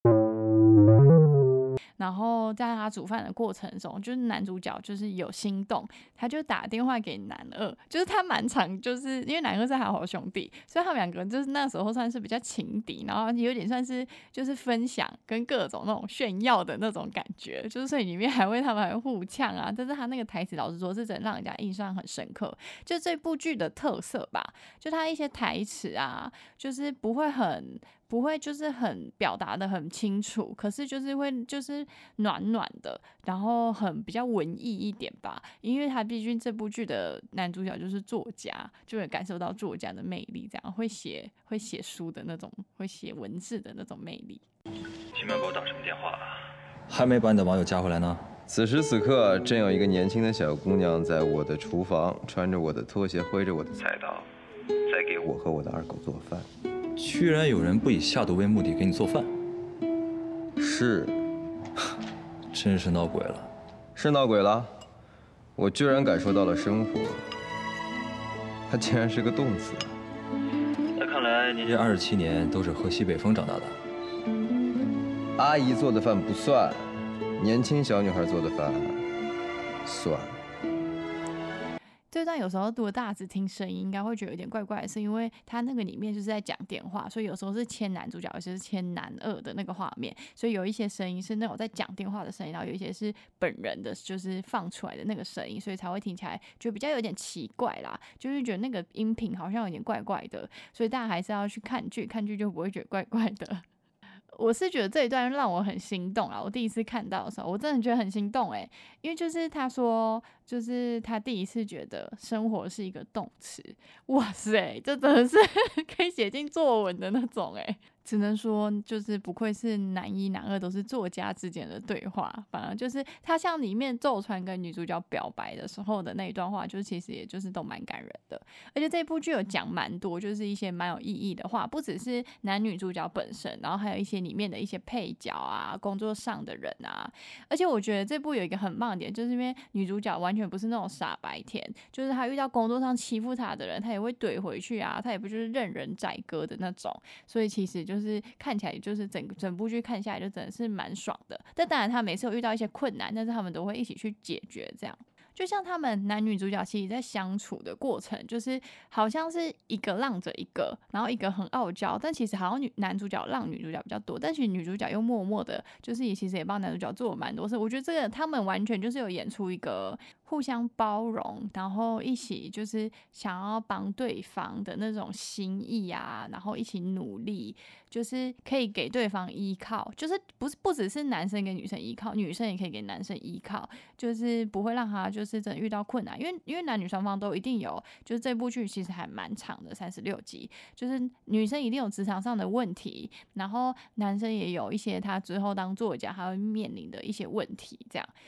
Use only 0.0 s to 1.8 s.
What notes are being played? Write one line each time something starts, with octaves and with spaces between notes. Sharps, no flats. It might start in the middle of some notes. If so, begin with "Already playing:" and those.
A#2
A2
G#2
A2
C#3
E3
D#3
D3
C#3
C3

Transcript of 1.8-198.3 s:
然后在他煮饭的过程中，就是男主角就是有心动，他就打电话给男二，就是他蛮常就是因为男二是好兄弟，所以他们两个人就是那时候算是比较情敌，然后有点算是就是分享跟各种那种炫耀的那种感觉，就是所以里面还会他们还互掐。啊！但是他那个台词，老实说，是真让人家印象很深刻。就这部剧的特色吧，就他一些台词啊，就是不会很不会，就是很表达的很清楚，可是就是会就是暖暖的，然后很比较文艺一点吧。因为他毕竟这部剧的男主角就是作家，就会感受到作家的魅力，这样会写会写书的那种，会写文字的那种魅力。前面给我打什么电话？还没把你的网友加回来呢。此时此刻，正有一个年轻的小姑娘在我的厨房，穿着我的拖鞋，挥着我的菜刀，在给我和我的二狗做饭。居然有人不以下毒为目的给你做饭？是，真是闹鬼了。是闹鬼了，我居然感受到了生活。它竟然是个动词。那看来您这二十七年都是喝西北风长大的。阿姨做的饭不算。年轻小女孩做的饭，算。这段有时候如果大家只听声音，应该会觉得有点怪怪的，是因为他那个里面就是在讲电话，所以有时候是牵男主角，有些是牵男二的那个画面，所以有一些声音是那种在讲电话的声音，然后有一些是本人的，就是放出来的那个声音，所以才会听起来就比较有点奇怪啦，就是觉得那个音频好像有点怪怪的，所以大家还是要去看剧，看剧就不会觉得怪怪的。我是觉得这一段让我很心动啊！我第一次看到的时候，我真的觉得很心动诶，因为就是他说，就是他第一次觉得生活是一个动词，哇塞，这真的是可以写进作文的那种诶。只能说，就是不愧是男一、男二都是作家之间的对话，反而就是他像里面奏川跟女主角表白的时候的那一段话，就是其实也就是都蛮感人的。而且这部剧有讲蛮多，就是一些蛮有意义的话，不只是男女主角本身，然后还有一些里面的一些配角啊、工作上的人啊。而且我觉得这部有一个很棒的点，就是因为女主角完完全不是那种傻白甜，就是他遇到工作上欺负他的人，他也会怼回去啊，他也不就是任人宰割的那种，所以其实。就是看起来，就是整整部剧看下来，就真的是蛮爽的。但当然，他每次有遇到一些困难，但是他们都会一起去解决，这样。就像他们男女主角其实，在相处的过程，就是好像是一个让着一个，然后一个很傲娇，但其实好像女男主角让女主角比较多，但是女主角又默默的，就是也其实也帮男主角做了蛮多事。我觉得这个他们完全就是有演出一个互相包容，然后一起就是想要帮对方的那种心意啊，然后一起努力，就是可以给对方依靠，就是不是不只是男生给女生依靠，女生也可以给男生依靠，就是不会让他就。就是真遇到困难，因为因为男女双方都一定有，就是这部剧其实还蛮长的，三十六集，就是女生一定有职场上的问题，然后男生也有一些他之后当作家他会面临的一些问题，这样